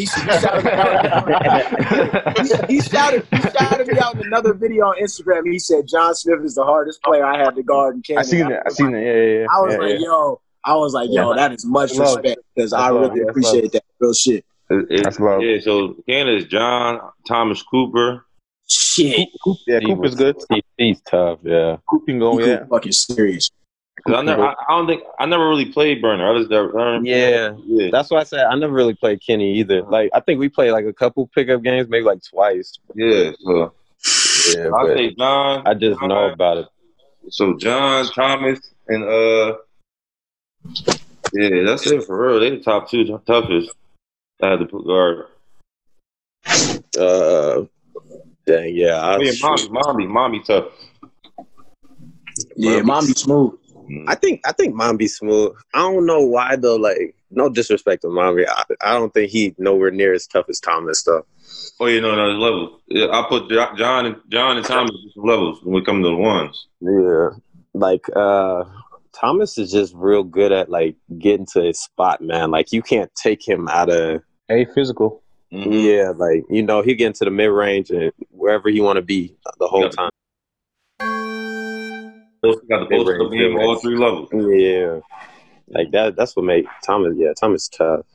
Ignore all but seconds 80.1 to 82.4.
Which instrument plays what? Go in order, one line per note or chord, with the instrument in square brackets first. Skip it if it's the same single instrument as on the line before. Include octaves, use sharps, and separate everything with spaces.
[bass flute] A3 [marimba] C5 C#6 G#6 [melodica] G5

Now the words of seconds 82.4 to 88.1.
post- got the post Mid-range, up game, all three levels. Yeah, like that. That's what made Thomas. Yeah, Thomas tough.